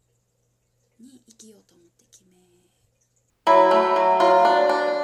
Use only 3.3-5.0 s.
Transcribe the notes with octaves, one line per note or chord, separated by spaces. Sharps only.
F#3 E4
A3
F#3
F#3 F4
D4
D4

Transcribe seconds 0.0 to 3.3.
に生きようと思って決め